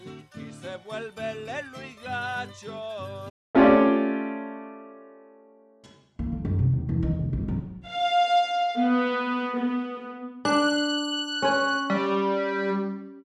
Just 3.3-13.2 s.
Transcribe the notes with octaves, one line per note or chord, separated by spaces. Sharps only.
A3 C#4 F4 G4 C#5 D5
A#3
D3
F#2
C3
D#2
E2
D#3
C3
G#1
F#3
F5
B3
B3
D4 F#6
C#4 C#5
G3